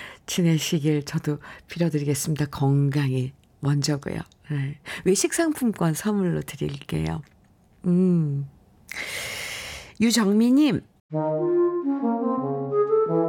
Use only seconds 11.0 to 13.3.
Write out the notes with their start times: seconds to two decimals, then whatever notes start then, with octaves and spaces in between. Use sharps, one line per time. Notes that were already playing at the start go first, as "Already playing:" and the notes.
11.11 D#3
11.39 F4
11.83 C#4
12.02 A#3
12.20 C4
12.40 C#3
12.70 G#4
12.89 A4
13.08 E3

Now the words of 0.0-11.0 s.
지내시길 저도 빌어드리겠습니다. 건강이 먼저고요. 네. 외식 상품권 선물로 드릴게요. 음. 유정미님,